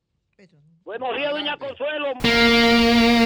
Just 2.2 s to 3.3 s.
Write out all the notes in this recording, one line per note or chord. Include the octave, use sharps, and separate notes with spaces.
A#3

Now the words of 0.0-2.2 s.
Buenos días, doña Consuelo.